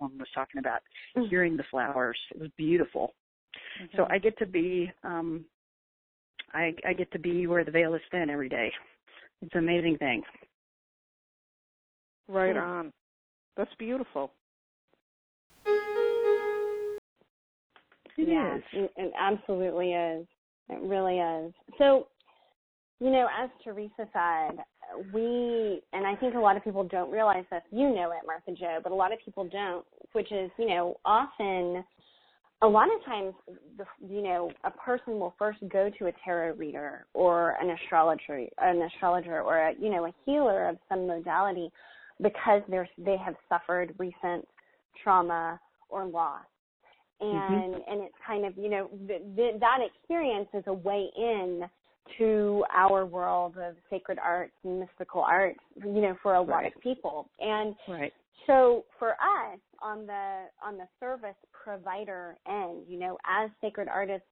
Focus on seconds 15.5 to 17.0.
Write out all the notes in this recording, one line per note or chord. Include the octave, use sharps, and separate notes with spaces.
G#4
A#4
G#4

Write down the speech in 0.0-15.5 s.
One was talking about mm-hmm. hearing the flowers. It was beautiful. Mm-hmm. So I get to be um I I get to be where the veil is thin every day. It's an amazing thing. Right on. That's beautiful.